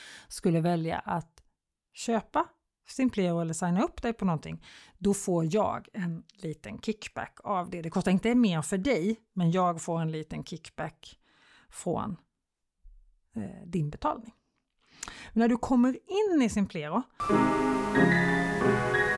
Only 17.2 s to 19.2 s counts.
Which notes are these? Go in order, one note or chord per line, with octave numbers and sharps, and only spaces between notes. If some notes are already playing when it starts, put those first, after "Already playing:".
Already playing: D6 E6
C3 D#3 G#3
C#3 F3 G#3 G#6 A#6
A6 B6
A6 B6
B2 G#3
G#6 A#6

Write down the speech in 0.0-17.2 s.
skulle välja att köpa Simplero eller signa upp dig på någonting, då får jag en liten kickback av det. Det kostar inte mer för dig, men jag får en liten kickback från eh, din betalning. Men när du kommer in i Simplero